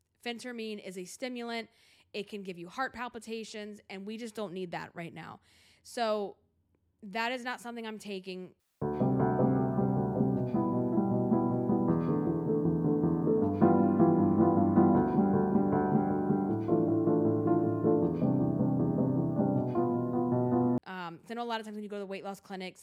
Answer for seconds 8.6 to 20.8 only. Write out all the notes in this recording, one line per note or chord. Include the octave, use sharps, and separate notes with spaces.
D2
C3 G3
D2
C3 G3
D2
C3 G3
D2
C3 G3
B2
G3 B3 E4
B2
G3 B3 E4
B2
G3 B3 E4
B2
G3 B3 E4
E2
D3 A3
E2
D3 A3
E2
D3 A3
E2
D3 A3
G2
E3 G3 B3 F4
G2
E3 G3 B3 F4
G2
E3 G3 B3 F4
G2
E3 G3 B3 F4
D2
D3 G3
D2
D3 G3
D2
D3 G3
D2
D3 G3
A2
E3 A3 D4 F4
A2
E3 A3 D4 F4
A2
E3 A3 D4 F4
A2
E3 A3 D4 F4
E2
C3 G3 D4
E2
C3 G3 D4
E2
C3 G3 D4
E2
C3 G3 D4
B2
B3 F4
B2
B3 F4
B2
B3 F4